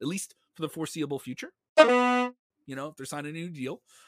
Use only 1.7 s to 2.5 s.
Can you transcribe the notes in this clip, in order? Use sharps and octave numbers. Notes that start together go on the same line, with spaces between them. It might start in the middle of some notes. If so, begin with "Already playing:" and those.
D#4
A#3
B3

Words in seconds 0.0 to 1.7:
at least for the foreseeable future.